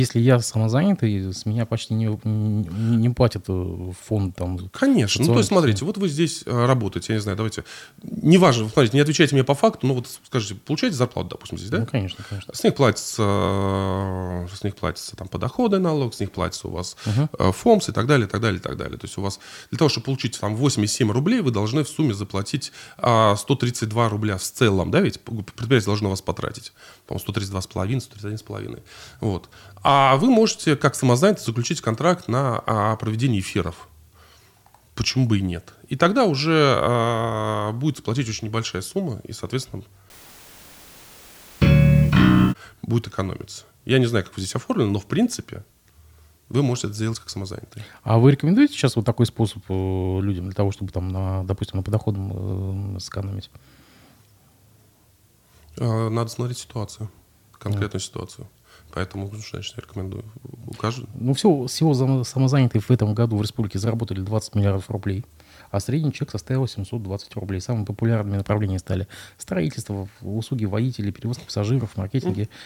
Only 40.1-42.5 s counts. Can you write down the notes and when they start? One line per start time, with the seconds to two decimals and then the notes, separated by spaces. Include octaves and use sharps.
41.61 D2 A#2 F#3
42.12 F#1 B1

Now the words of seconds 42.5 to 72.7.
будет экономиться. Я не знаю, как вы здесь оформлены, но в принципе вы можете это сделать как самозанятый. А вы рекомендуете сейчас вот такой способ э, людям для того, чтобы там, на, допустим, на подоходном э, сэкономить? А, надо смотреть ситуацию, конкретную да. ситуацию. Поэтому, значит, я рекомендую. Укажу. Ну, всего, всего самозанятые в этом году в республике заработали 20 миллиардов рублей, а средний чек составил 720 рублей. Самыми популярными направлениями стали строительство, услуги водителей, перевозка пассажиров, маркетинги, mm